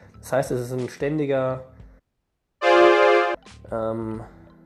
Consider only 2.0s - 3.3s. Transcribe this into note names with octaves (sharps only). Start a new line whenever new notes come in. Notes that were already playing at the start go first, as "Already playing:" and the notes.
F4 G#4 C5 D5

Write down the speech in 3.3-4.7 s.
ähm,